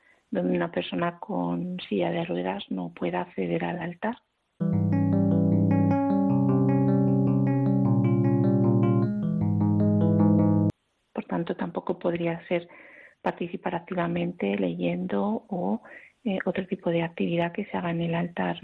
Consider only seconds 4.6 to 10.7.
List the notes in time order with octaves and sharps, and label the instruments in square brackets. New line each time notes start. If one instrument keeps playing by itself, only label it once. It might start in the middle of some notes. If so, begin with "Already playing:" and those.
Already playing: [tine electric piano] E3 G3
G#2
C#4
G3
E3
G#2
C#4
C#4
G3
C3
C3
C#4
G3
C3
C3
C#4
G3
A#2
F4
C#4
G3
A#2
F4
G#3
E3
G#2
G#2
G#3
E3
G#2
G#2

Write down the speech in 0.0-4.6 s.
donde una persona con silla de ruedas no pueda acceder al altar.